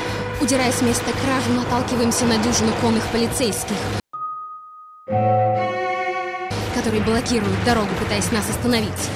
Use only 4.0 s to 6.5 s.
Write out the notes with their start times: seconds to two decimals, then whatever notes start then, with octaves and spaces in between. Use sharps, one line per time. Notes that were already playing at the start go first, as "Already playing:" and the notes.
4.13 D#6
5.08 A2 C5 F#5
5.55 F#4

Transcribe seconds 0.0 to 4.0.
Удирая с места кражи, наталкиваемся на дюжину конных полицейских,